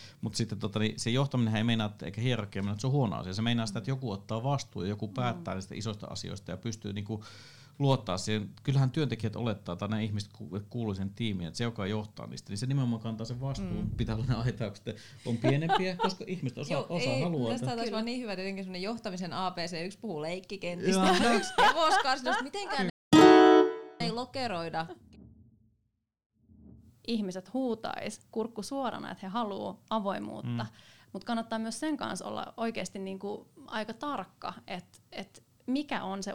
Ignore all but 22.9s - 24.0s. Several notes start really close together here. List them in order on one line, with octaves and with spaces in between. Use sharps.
D#4 E4 A4 F#4